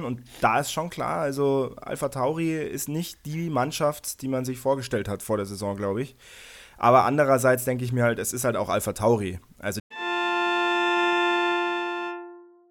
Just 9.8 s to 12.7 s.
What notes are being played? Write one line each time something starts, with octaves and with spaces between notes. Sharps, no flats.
F4 A5